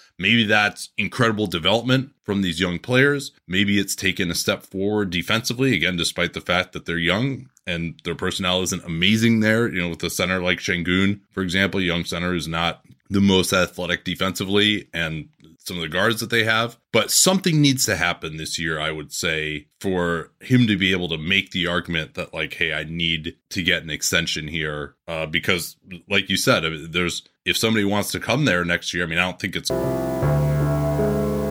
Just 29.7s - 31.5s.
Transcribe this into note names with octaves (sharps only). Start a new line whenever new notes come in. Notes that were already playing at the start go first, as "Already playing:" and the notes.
Already playing: C2 C3 F3
C3
D2
D3
G#3